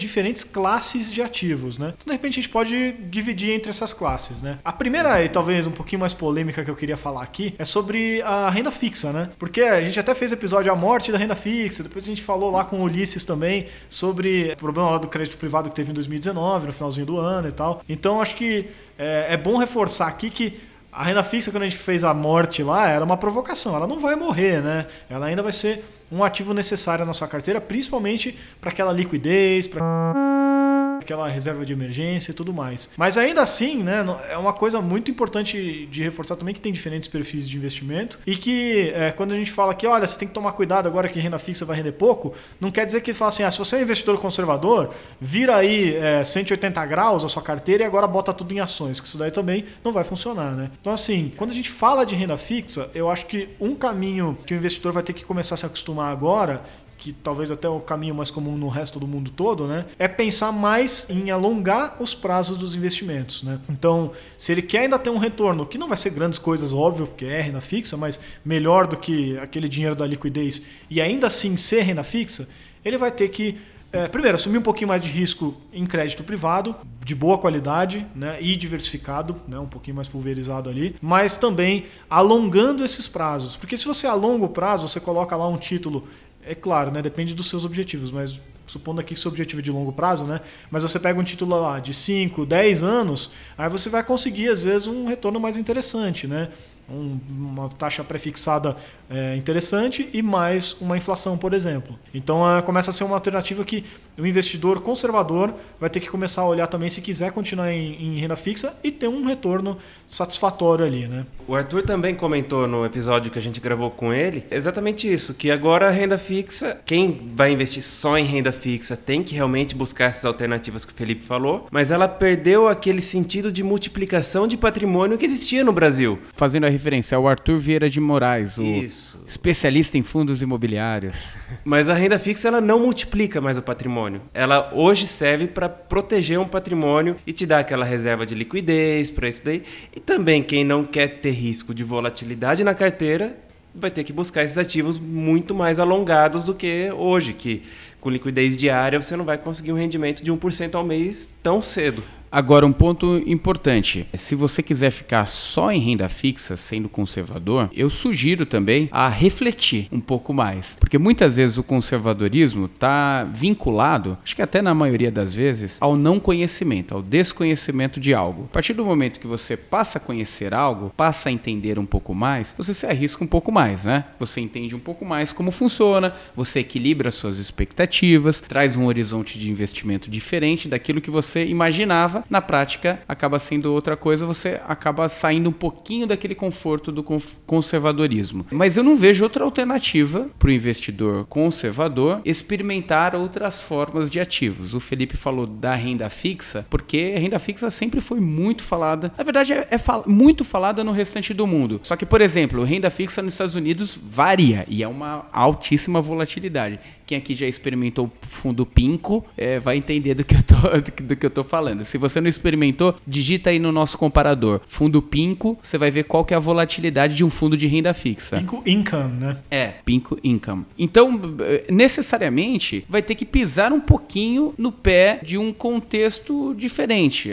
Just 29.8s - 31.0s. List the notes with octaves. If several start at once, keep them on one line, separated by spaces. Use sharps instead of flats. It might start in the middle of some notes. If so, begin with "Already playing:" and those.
Already playing: E3
C#4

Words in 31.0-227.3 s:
aquela reserva de emergência e tudo mais. Mas ainda assim, né, é uma coisa muito importante de reforçar também que tem diferentes perfis de investimento e que é, quando a gente fala que, olha, você tem que tomar cuidado agora que renda fixa vai render pouco, não quer dizer que fala assim, ah, se você é um investidor conservador, vira aí é, 180 graus a sua carteira e agora bota tudo em ações, que isso daí também não vai funcionar, né? Então assim, quando a gente fala de renda fixa, eu acho que um caminho que o investidor vai ter que começar a se acostumar agora que talvez até o caminho mais comum no resto do mundo todo, né? É pensar mais em alongar os prazos dos investimentos, né? Então, se ele quer ainda ter um retorno, que não vai ser grandes coisas, óbvio, porque é renda fixa, mas melhor do que aquele dinheiro da liquidez e ainda assim ser renda fixa, ele vai ter que é, primeiro, assumir um pouquinho mais de risco em crédito privado, de boa qualidade né, e diversificado, né, um pouquinho mais pulverizado ali, mas também alongando esses prazos. Porque se você alonga o prazo, você coloca lá um título, é claro, né, depende dos seus objetivos, mas supondo aqui que seu objetivo é de longo prazo, né? Mas você pega um título lá de 5, 10 anos, aí você vai conseguir, às vezes, um retorno mais interessante, né? Um- uma taxa prefixada é, interessante e mais uma inflação, por exemplo. Então ah, começa a ser uma alternativa que o investidor conservador vai ter que começar a olhar também se quiser continuar em, em renda fixa e ter um retorno satisfatório ali, né? O Arthur também comentou no episódio que a gente gravou com ele exatamente isso, que agora a renda fixa, quem vai investir só em renda fixa tem que realmente buscar essas alternativas que o Felipe falou, mas ela perdeu aquele sentido de multiplicação de patrimônio que existia no Brasil. Fazendo a referência ao Arthur Vieira de Moraes, o Isso. especialista em fundos imobiliários. Mas a renda fixa ela não multiplica mais o patrimônio. Ela hoje serve para proteger um patrimônio e te dar aquela reserva de liquidez para isso daí. E também quem não quer ter risco de volatilidade na carteira vai ter que buscar esses ativos muito mais alongados do que hoje, que com liquidez diária você não vai conseguir um rendimento de 1% ao mês tão cedo. Agora, um ponto importante: se você quiser ficar só em renda fixa, sendo conservador, eu sugiro também a refletir um pouco mais. Porque muitas vezes o conservadorismo está vinculado, acho que até na maioria das vezes, ao não conhecimento, ao desconhecimento de algo. A partir do momento que você passa a conhecer algo, passa a entender um pouco mais, você se arrisca um pouco mais, né? Você entende um pouco mais como funciona, você equilibra suas expectativas, traz um horizonte de investimento diferente daquilo que você imaginava na prática acaba sendo outra coisa, você acaba saindo um pouquinho daquele conforto do conservadorismo. Mas eu não vejo outra alternativa para o investidor conservador experimentar outras formas de ativos. O Felipe falou da renda fixa, porque a renda fixa sempre foi muito falada. Na verdade, é, é fal- muito falada no restante do mundo. Só que, por exemplo, renda fixa nos Estados Unidos varia e é uma altíssima volatilidade. Quem aqui já experimentou o fundo Pinco é, vai entender do que, eu tô, do que eu tô falando. Se você não experimentou, digita aí no nosso comparador. Fundo Pinco, você vai ver qual que é a volatilidade de um fundo de renda fixa. Pinco income, né? É, Pinco Income. Então, eh, necessariamente, vai ter que pisar um pouquinho no pé de um contexto diferente,